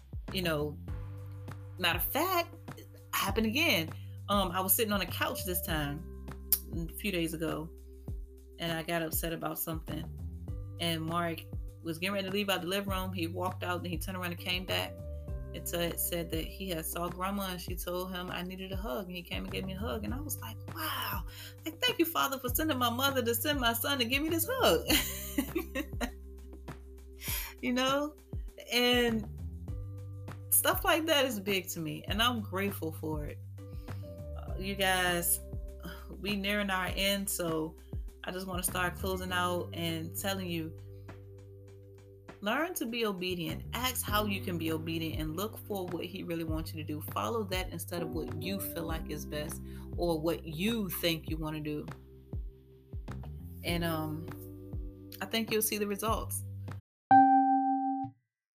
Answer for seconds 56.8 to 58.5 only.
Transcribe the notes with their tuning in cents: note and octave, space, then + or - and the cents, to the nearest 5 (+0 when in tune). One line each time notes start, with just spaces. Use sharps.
C#4 -30 G5 -5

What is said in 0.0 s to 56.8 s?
you know, matter of fact, happened again. Um, I was sitting on a couch this time a few days ago, and I got upset about something. And Mark was getting ready to leave out the living room. He walked out, and he turned around and came back t- said that he had saw grandma and she told him I needed a hug and he came and gave me a hug and I was like, wow, like thank you, Father, for sending my mother to send my son to give me this hug. you know, and stuff like that is big to me, and I'm grateful for it. Uh, you guys, we nearing our end, so I just want to start closing out and telling you Learn to be obedient. Ask how you can be obedient and look for what He really wants you to do. Follow that instead of what you feel like is best or what you think you want to do. And um, I think you'll see the results.